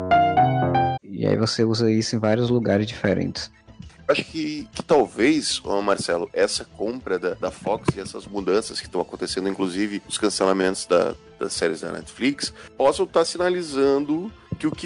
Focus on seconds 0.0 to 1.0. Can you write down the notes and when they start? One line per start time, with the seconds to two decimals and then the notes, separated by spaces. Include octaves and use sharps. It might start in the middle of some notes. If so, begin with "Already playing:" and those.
Already playing: F#2
0.11 D#3 F5
0.37 C3 F#5
0.62 F2
0.75 G5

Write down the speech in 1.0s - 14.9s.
E aí você usa isso em vários lugares diferentes. Acho que, que talvez, Marcelo, essa compra da, da Fox e essas mudanças que estão acontecendo, inclusive os cancelamentos da, das séries da Netflix, possam estar sinalizando que o que